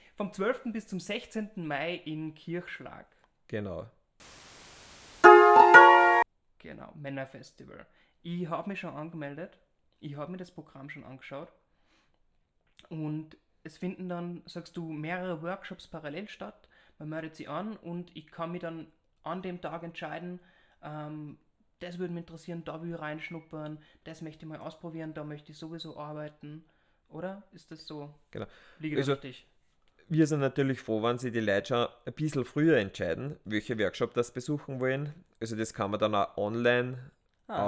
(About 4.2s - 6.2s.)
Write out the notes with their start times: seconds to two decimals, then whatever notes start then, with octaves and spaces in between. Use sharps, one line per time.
5.24 F4 G#4
5.56 A5 A#5
5.74 A#4 C#5